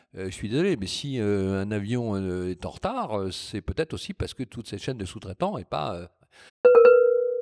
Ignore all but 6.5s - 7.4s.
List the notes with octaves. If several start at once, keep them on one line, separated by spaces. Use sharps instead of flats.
B4
A#4
B4